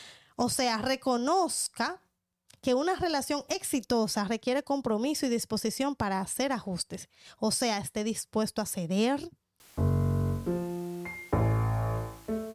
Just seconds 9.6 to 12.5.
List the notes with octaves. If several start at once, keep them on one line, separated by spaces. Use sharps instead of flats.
F#1
F3
C7
A1
A3